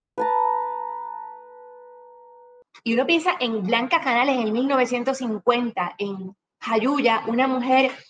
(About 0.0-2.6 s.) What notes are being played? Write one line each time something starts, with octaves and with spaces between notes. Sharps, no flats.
B4 A5 A#5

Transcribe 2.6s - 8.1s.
y uno piensa en Blanca Canales en 1950, en Jayuya, una mujer